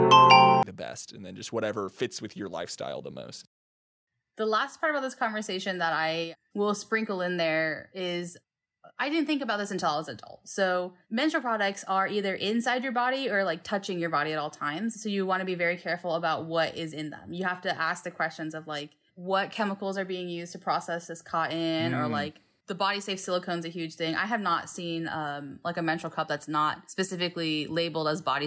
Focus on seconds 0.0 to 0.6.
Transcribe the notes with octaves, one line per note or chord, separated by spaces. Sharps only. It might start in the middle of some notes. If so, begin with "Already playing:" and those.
Already playing: C3 F#3 A3
A5 C6
G5 A#5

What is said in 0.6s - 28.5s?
the best, and then just whatever fits with your lifestyle the most. The last part about this conversation that I will sprinkle in there is I didn't think about this until I was an adult. So menstrual products are either inside your body or like touching your body at all times. So you want to be very careful about what is in them. You have to ask the questions of like what chemicals are being used to process this cotton or mm. like the body safe silicone's a huge thing. I have not seen um like a menstrual cup that's not specifically labeled as body